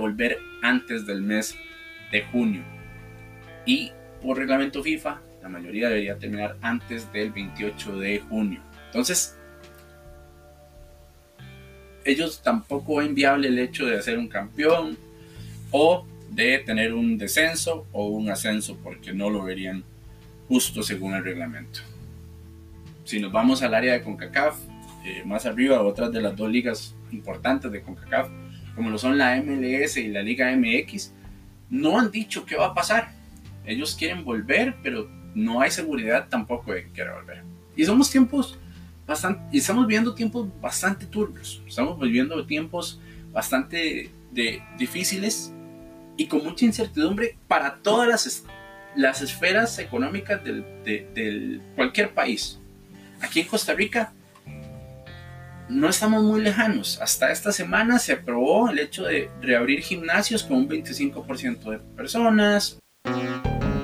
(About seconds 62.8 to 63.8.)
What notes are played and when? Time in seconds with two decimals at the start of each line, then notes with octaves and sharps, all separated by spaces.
63.05 B2 C4
63.44 D1 G5
63.61 D1 G1 C#3 G#3